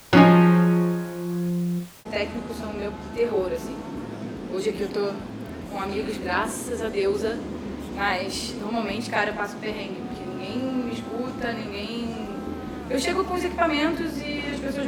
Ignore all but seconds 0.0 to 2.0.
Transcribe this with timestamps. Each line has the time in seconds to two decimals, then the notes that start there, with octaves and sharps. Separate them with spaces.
0.13 F3 F#3 C#4 D#4 G#4